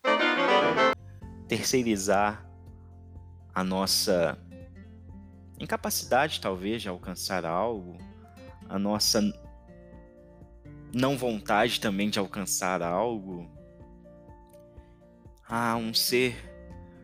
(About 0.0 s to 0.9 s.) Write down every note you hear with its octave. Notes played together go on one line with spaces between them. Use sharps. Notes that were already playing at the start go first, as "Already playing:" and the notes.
A3 C4 D#4 D5
B3 D#4 F4
F3 C#4
G3 B3 G#4 A4 D5
F2 D3 E3 A#3 D4
C3 A3 A4 C5